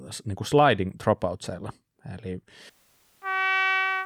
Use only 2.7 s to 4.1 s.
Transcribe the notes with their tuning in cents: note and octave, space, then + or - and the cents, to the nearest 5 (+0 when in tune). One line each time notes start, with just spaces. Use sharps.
F#4 +45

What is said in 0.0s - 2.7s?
niin kuin sliding dropoutseilla, eli